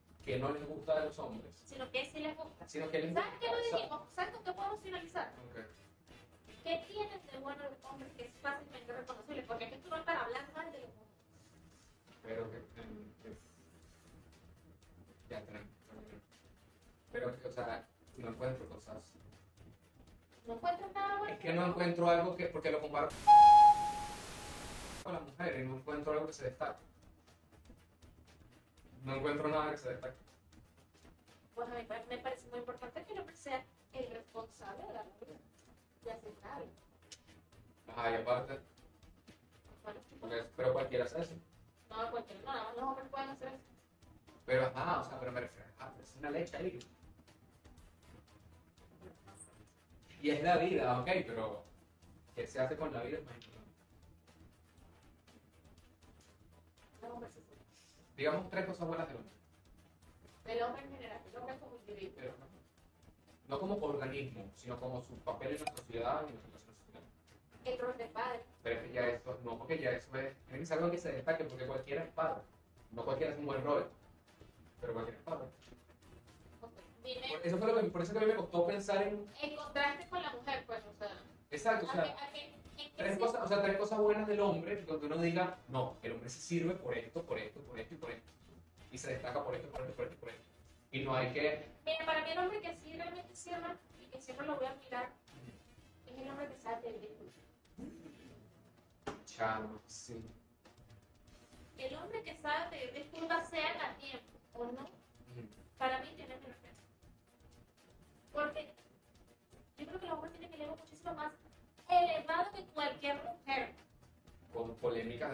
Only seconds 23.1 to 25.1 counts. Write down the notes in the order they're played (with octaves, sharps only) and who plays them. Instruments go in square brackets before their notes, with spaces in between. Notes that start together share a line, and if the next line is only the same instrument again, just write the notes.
[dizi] G#5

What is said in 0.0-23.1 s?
que no les gusta de los hombres, Sino que sí les gusta. sino que les ¿Sabes qué lo dijimos? ¿Sabes con qué podemos finalizar? Ok. ¿Qué tienes de bueno los hombres que es fácilmente reconocible? Porque que tú no estás hablando mal de los hombres. Pero que. que- ya tenemos. Pero que, o sea, no encuentro cosas. No encuentras nada bueno. Es que no encuentro algo que. Porque lo comparo